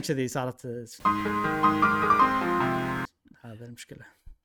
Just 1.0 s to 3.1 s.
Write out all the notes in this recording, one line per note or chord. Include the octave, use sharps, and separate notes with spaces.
G#2 C6 D#6
G#3
D#3
G#2 C6 D#6
G#2 D6 F6
G#3 D#6
D6
C4 C6 D#6
F3
C3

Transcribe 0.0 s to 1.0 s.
كذي صارت